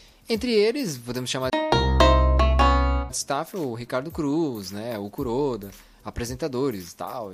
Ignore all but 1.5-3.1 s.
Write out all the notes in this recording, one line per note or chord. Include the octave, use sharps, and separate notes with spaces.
D#4
C2 A#4
D#4 C5 E5
A3
B3 C#4